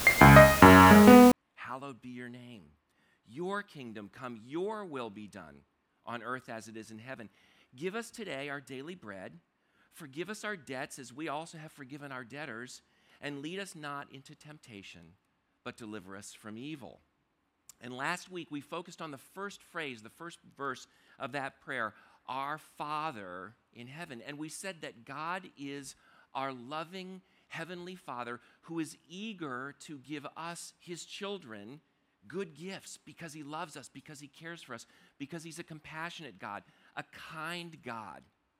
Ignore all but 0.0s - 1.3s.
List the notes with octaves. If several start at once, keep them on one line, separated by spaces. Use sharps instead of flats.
C7
C#2
D#5
F#2
G#3
B3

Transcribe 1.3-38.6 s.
hallowed be your name. Your kingdom come, your will be done on earth as it is in heaven. Give us today our daily bread. Forgive us our debts as we also have forgiven our debtors. And lead us not into temptation, but deliver us from evil. And last week we focused on the first phrase, the first verse of that prayer, Our Father in heaven. And we said that God is our loving Heavenly Father who is eager to give us, His children, good gifts because He loves us, because He cares for us, because He's a compassionate God, a kind God.